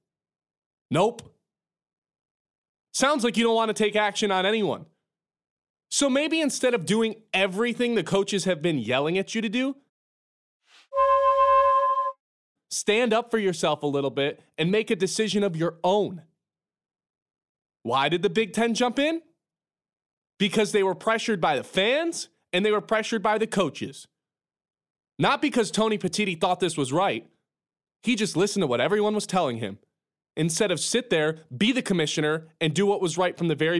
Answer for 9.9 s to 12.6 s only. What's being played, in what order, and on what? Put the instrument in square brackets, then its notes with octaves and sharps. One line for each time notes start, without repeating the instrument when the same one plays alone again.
[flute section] C#5 C6